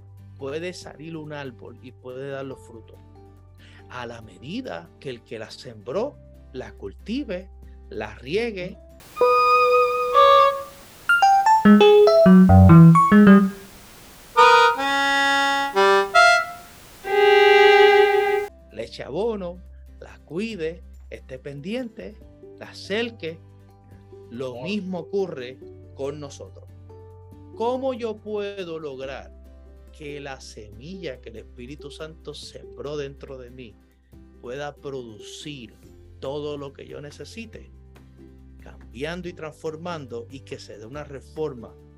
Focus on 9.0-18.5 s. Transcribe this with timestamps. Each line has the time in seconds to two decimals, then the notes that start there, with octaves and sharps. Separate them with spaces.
9.21 B4 D#6
10.14 C#5 D6
11.09 F6
11.22 G5
11.46 A5
11.65 G#3
11.81 G#4
12.07 E5
12.26 F#3
12.49 F#2
12.69 E3
12.95 C#6
13.12 G#3
13.27 G3
14.37 A#4 B4 D#6
14.78 C#4
15.75 G3
16.15 E5 F5
17.09 G4 G#4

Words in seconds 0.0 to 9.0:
puede salir un árbol y puede dar los frutos? A la medida que el que la sembró la cultive, la riegue,